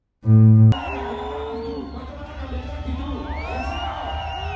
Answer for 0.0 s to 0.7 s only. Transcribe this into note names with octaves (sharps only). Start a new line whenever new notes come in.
A2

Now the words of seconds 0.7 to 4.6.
¿Cuántos van a cambiar de actitud?